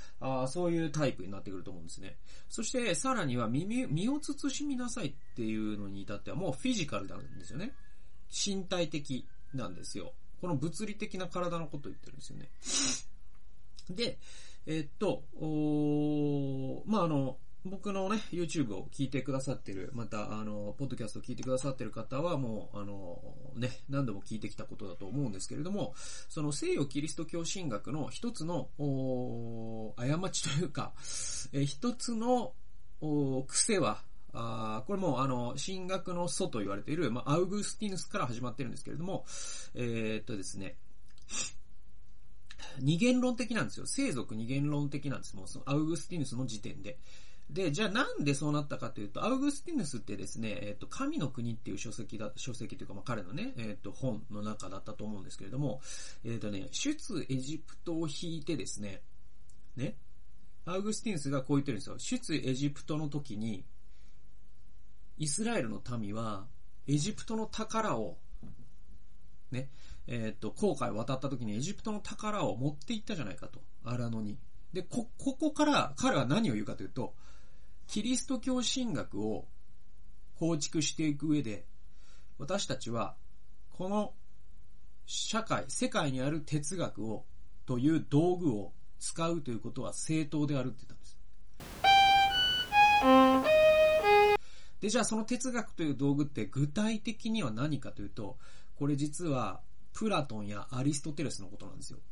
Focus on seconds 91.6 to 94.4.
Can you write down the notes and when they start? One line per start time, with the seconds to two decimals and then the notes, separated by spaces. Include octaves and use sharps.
91.84 G5
92.32 F#6
92.72 G#5
93.04 C4
93.45 D#5
94.02 G#4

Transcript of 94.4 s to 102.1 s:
で、じゃあその哲学という道具って具体的には何かというと、これ実はプラトンやアリストテレスのことなんですよ。